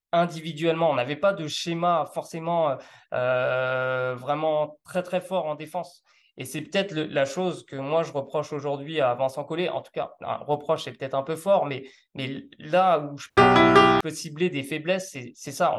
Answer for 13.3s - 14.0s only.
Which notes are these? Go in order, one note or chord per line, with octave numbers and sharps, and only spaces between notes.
B1 B2 F#3 G4
E4
G4